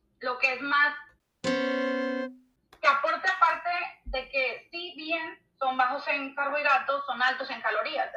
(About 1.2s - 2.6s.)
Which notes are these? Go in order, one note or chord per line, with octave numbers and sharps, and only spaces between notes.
B3 C#4 C5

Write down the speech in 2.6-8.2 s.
que aporte aparte de que si bien son bajos en carbohidratos, son altos en calorías.